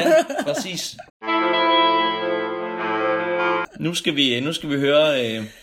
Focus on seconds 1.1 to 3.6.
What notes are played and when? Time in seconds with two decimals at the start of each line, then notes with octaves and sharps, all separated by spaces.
1.20 A2
1.27 E4
1.40 F3
1.53 E4
1.60 F3
1.79 A2
1.99 A2
2.19 F3
2.39 F3
2.58 A2
2.78 A2
2.99 F3
3.18 F3
3.38 A2 F4